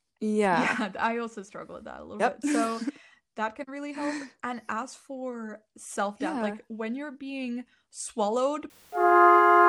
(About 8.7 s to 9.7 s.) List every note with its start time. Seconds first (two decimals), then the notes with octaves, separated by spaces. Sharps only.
8.93 F4 G#4 F5